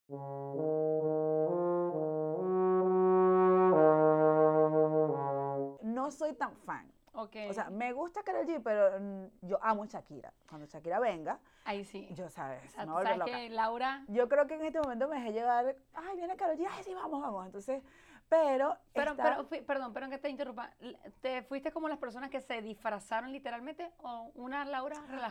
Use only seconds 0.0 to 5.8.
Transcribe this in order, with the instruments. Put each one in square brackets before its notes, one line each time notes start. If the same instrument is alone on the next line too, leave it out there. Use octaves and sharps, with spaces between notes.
[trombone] C#3
D#3
D#3
F3
D#3
F#3
F#3
D#3
C#3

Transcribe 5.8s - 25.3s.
No soy tan fan. Okay. O sea, me gusta Karol G, pero mm, yo amo Shakira. Cuando Shakira venga, ahí sí. Yo sabes, o sea, ¿sabes que Laura? Yo creo que en este momento me dejé llevar, ay, viene Karol G, ay, sí, vamos, vamos. Entonces, pero pero, pero perdón, pero que te interrumpa. ¿Te fuiste como las personas que se disfrazaron literalmente o una Laura relajada?